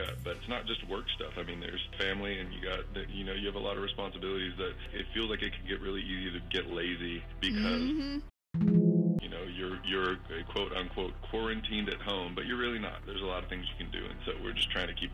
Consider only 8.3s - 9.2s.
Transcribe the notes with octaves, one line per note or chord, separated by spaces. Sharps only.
E3
G#3
F3
E3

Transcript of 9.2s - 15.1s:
you know you're you're quote unquote quarantined at home, but you're really not. There's a lot of things you can do, and so we're just trying to keep